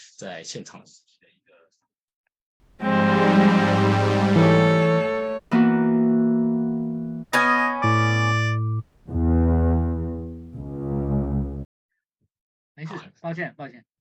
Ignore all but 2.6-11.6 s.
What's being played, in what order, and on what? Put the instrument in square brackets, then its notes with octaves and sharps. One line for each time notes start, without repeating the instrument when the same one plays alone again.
[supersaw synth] G#2 G3 [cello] F3 G#3 [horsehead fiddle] C4 C5
[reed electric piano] E3 [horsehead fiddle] A3 C#5 [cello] A4
[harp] E3 A#3 B3 E4 F#4
[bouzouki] B3 C#4 G#5 [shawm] D#5
[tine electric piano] A2 D6 [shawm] D5
[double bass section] E2
C#2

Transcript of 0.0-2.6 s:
在现场实体的一个。